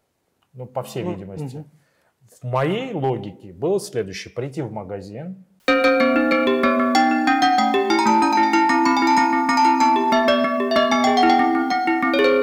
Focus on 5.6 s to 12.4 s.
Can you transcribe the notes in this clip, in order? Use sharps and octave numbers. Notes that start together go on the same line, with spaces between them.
C#4 C5
C#4 C5
B3 C5
D#4
B3 C5
G4
B3 C#5
B3
D#4 G5
D#4
C#4 G5
C#4 F#5
A3 G5
G4
E4 G#5
A#5
A3 A5
C#4 A#5
A5
E4
G#5
E4 A5
C4 A#5
C4 B5
G#5
E4
A5
C4 A#5
C4
C4 A#5
A5
E4 A#5
B3 A5
G4
B3 E5
B3 D5
B3
G4
E5
B3 D#5
B3 G#5
G#4 G5
F#5
E4
G5
C4
C4
C4 F#5
E4
C4
C#5
G#4
C5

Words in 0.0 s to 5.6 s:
ну, по всей Ну, видимости. В моей логике было следующее. Прийти в магазин,